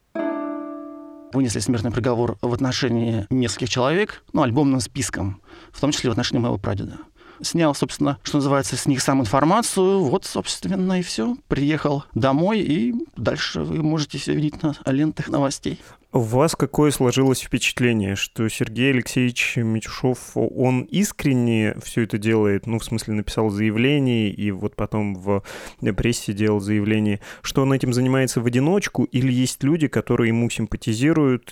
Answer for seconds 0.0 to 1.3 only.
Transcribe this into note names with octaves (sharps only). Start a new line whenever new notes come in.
D4 E4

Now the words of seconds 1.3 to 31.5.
вынесли смертный приговор в отношении нескольких человек, ну, альбомным списком, в том числе в отношении моего прадеда снял, собственно, что называется, с них сам информацию. Вот, собственно, и все. Приехал домой, и дальше вы можете все видеть на лентах новостей. У вас какое сложилось впечатление, что Сергей Алексеевич Митюшов, он искренне все это делает, ну, в смысле, написал заявление и вот потом в прессе делал заявление, что он этим занимается в одиночку, или есть люди, которые ему симпатизируют